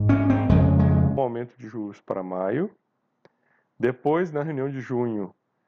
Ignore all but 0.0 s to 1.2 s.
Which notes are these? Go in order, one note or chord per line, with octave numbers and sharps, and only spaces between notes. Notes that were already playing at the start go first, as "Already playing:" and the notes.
Already playing: G#2
C#4
C4
F2 C#3 G#3
G#3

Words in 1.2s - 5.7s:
aumento de juros para maio, depois, na reunião de junho,